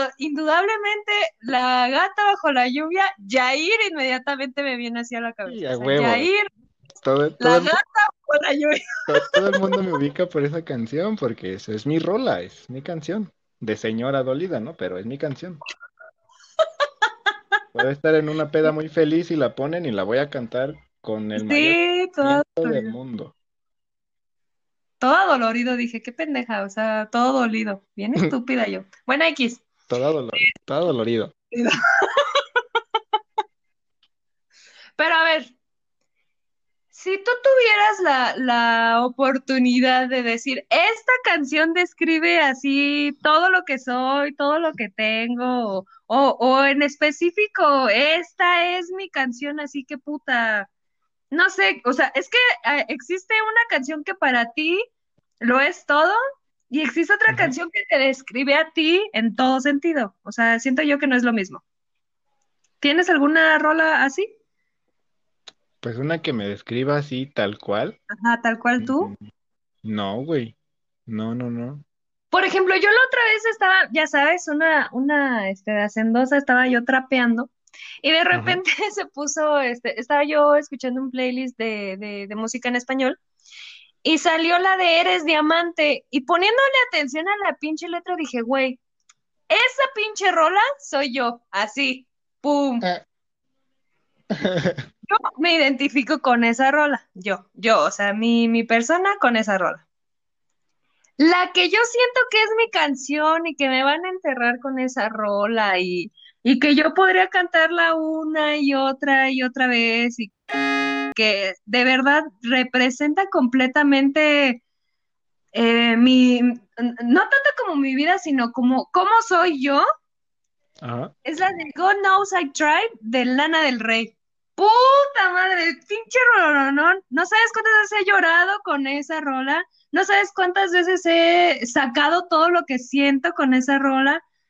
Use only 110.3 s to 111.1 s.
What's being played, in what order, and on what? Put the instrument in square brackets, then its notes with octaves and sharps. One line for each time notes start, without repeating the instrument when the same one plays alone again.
[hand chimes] C#4 F5 A#6 [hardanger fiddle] G#4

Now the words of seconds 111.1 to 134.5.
que de verdad representa completamente eh, mi, no tanto como mi vida, sino como cómo soy yo, Ajá. es la de God Knows I Tried de Lana del Rey. Puta madre, pinche rolonón. No sabes cuántas veces he llorado con esa rola. No sabes cuántas veces he sacado todo lo que siento con esa rola.